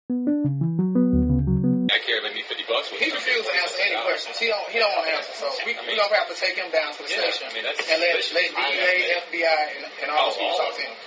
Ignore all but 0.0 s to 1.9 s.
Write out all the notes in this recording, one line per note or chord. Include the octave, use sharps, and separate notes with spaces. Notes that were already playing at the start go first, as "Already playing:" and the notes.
B3
D4
C#3
E3
F#3
B3
D2
C#3
F#3
B3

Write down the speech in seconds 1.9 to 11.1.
I carry maybe fifty bucks He me. refused to answer any questions. He don't. He don't want to answer. So we I we mean- gonna have to take him down to the Yeah, station I mean, that's and let let DEA, FBI, and, and all Oh, those people talk to him.